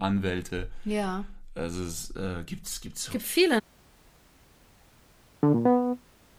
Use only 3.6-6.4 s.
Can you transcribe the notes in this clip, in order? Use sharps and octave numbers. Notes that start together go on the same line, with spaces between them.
D3
A#2
B3